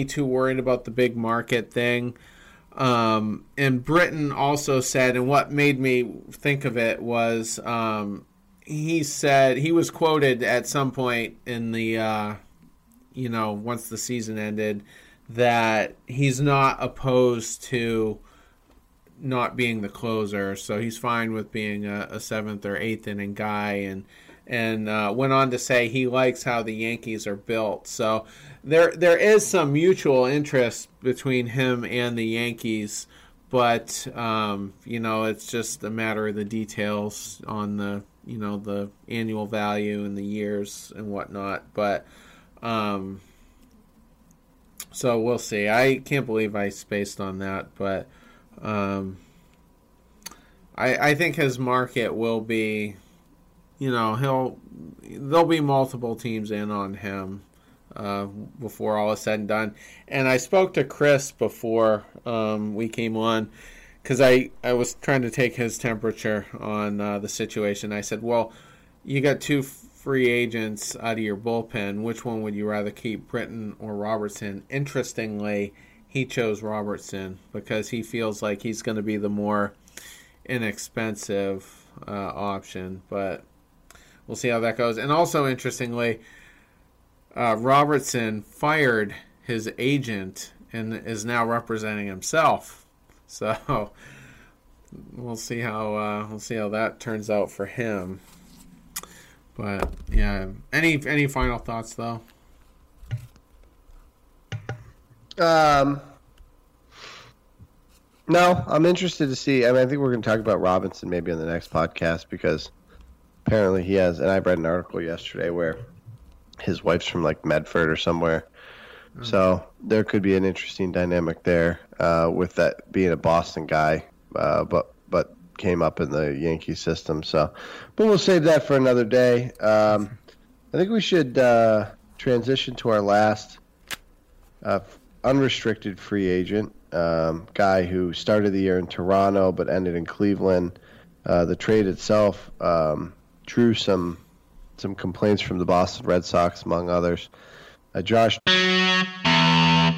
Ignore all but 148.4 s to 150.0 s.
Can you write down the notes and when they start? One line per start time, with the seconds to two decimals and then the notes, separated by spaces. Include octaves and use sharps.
148.47 F#3
149.25 E2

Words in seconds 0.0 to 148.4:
too worried about the big market thing. Um, and Britton also said, and what made me think of it was um, he said he was quoted at some point in the uh, you know once the season ended that he's not opposed to not being the closer, so he's fine with being a, a seventh or eighth inning guy, and and uh, went on to say he likes how the Yankees are built. So there there is some mutual interest between him and the Yankees, but um, you know it's just a matter of the details on the you know the annual value and the years and whatnot. But um, so we'll see. I can't believe I spaced on that, but um, I I think his market will be you know he'll there'll be multiple teams in on him uh, before all is said and done. And I spoke to Chris before um, we came on because I I was trying to take his temperature on uh, the situation. I said, well, you got two free agents out of your bullpen. Which one would you rather keep, Britton or Robertson? Interestingly, he chose Robertson because he feels like he's going to be the more inexpensive uh, option, but we'll see how that goes. And also, interestingly, uh, Robertson fired his agent and is now representing himself. So we'll see how uh, we'll see how that turns out for him. But yeah, any any final thoughts though? Um, no, I'm interested to see. I mean, I think we're going to talk about Robinson maybe on the next podcast because apparently he has. And I read an article yesterday where his wife's from like Medford or somewhere. Mm-hmm. So there could be an interesting dynamic there uh, with that being a Boston guy, uh, but but came up in the Yankee system. So, but we'll save that for another day. Um, I think we should uh, transition to our last uh, unrestricted free agent um, guy who started the year in Toronto but ended in Cleveland. Uh, the trade itself um, drew some some complaints from the Boston Red Sox, among others. Uh, Josh